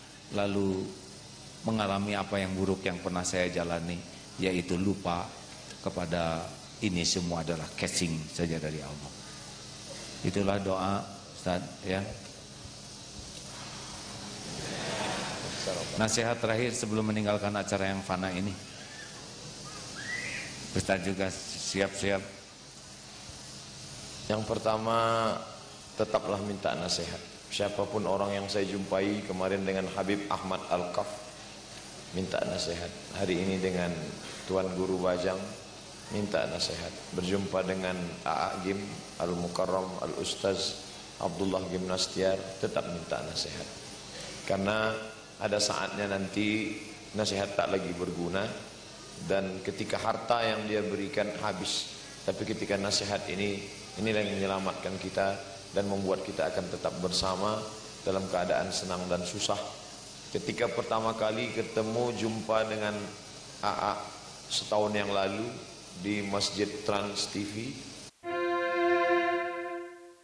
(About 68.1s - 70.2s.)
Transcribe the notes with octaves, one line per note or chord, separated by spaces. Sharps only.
F4 C5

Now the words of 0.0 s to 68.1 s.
lalu mengalami apa yang buruk yang pernah saya jalani, yaitu lupa kepada ini semua adalah casing saja dari Allah. Itulah doa Ustaz ya. Nasihat terakhir sebelum meninggalkan acara yang fana ini. Ustaz juga siap-siap. Yang pertama, tetaplah minta nasihat. Siapa pun orang yang saya jumpai kemarin dengan Habib Ahmad Al-Kaf minta nasihat. Hari ini dengan Tuan Guru Bajang minta nasihat. Berjumpa dengan A.A. Gim Al-Mukarram Al-Ustaz Abdullah Gimnastiar tetap minta nasihat. Karena ada saatnya nanti nasihat tak lagi berguna. Dan ketika harta yang dia berikan habis tapi ketika nasihat ini inilah yang menyelamatkan kita dan membuat kita akan tetap bersama dalam keadaan senang dan susah. Ketika pertama kali ketemu jumpa dengan AA setahun yang lalu di Masjid Trans TV